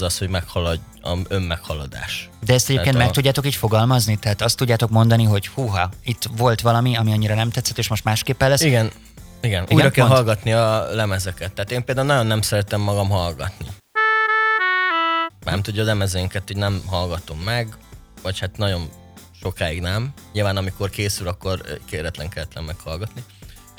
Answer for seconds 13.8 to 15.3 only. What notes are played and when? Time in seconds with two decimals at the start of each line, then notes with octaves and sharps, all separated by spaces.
13.96 A4
14.28 A4
14.59 F#4
14.91 E4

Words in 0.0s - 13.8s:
az, hogy meghaladj, a önmeghaladás. De ezt egyébként meg a... tudjátok így fogalmazni? Tehát azt tudjátok mondani, hogy húha, itt volt valami, ami annyira nem tetszett, és most másképpen lesz? Igen, igen, igen újra kell pont? hallgatni a lemezeket. Tehát én például nagyon nem szeretem magam hallgatni.